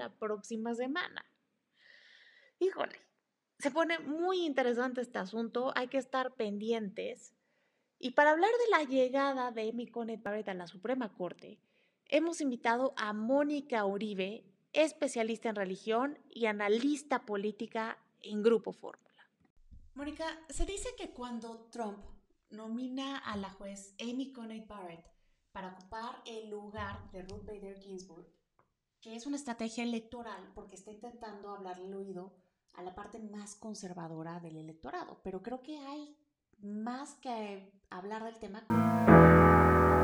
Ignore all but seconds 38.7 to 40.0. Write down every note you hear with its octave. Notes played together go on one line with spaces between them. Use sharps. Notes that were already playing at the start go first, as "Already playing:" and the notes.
Already playing: A2 E3 A#3
E1 E2 E3